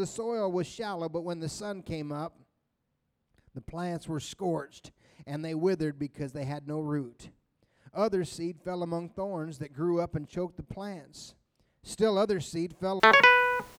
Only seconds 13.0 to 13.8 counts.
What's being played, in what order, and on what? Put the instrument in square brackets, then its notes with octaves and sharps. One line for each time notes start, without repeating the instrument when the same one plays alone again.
[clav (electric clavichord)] A3
C#5
B4